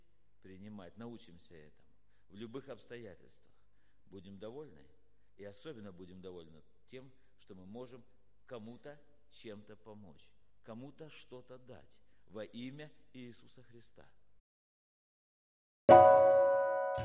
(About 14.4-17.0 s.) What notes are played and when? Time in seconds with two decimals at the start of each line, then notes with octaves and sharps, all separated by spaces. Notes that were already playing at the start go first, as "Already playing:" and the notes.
15.89 C#5 D#5 F#5 B5